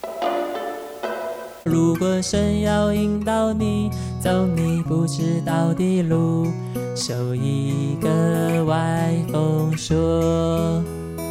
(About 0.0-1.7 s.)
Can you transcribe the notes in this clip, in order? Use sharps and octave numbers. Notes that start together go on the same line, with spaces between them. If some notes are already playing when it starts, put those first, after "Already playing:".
E5
D4 D#4 F4
A4
B4 C5 E5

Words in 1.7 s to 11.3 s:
如果神要引导你，走你不知道的路，受一个外风说，